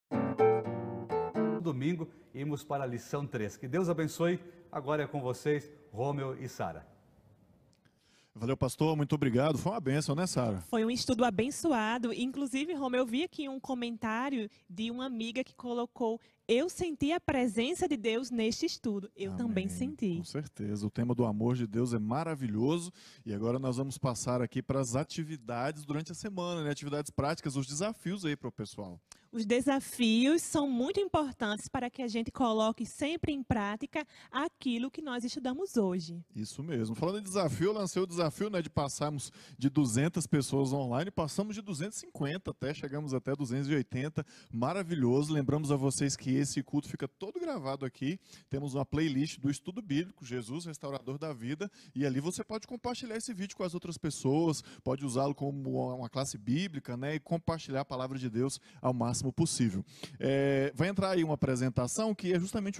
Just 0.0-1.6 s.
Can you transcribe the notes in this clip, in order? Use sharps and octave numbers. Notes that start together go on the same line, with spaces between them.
G2 C3 A3 B3 C#4 E4
A#2 G3 A4 C5 D5 G5
G2 A#2 F#3 D4
E2 A4
D#3 F3 A3 D#4 E4